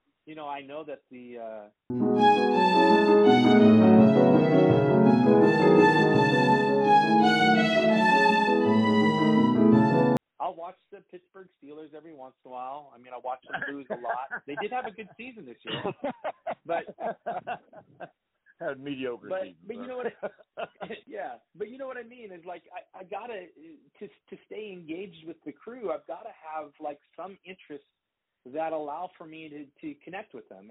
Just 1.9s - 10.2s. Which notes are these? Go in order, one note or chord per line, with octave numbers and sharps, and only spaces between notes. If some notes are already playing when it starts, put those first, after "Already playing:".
Already playing: B2
G#3 D#4 F#4
G#3 G#5
B3 F#4
F#3 A5
C#4 E4 G#4
G#3
D#4 G#4
B2 F#5
A3 D#4 G#4
A2 D#5
F#3 A3 C#4 F#4
C#3 E5
F#3 B3 F#4
D#3 E5
F#3 C#4 F#4
C#3
F#3 A3
B2 G#5
G#3 B3 E4 G#4
D#3 A5
F#3 B3 E4 G#4
D#3 A5
G#3 D#4 F#4
C#3 A5
F#3 B3
G#3
C#4 G#4
D#3 G#5
A3 E4 G#4
D#3 F#5
F#3 A3
E3 E5
A3 D#4 F#4
F#3 A5
C#4 G#4
G#3
B3 E4 G#4
A2 B5
G#3 D#4
D#3
A3 D#4
B2
A3 E4 G#4
C#3 A5
E3 B3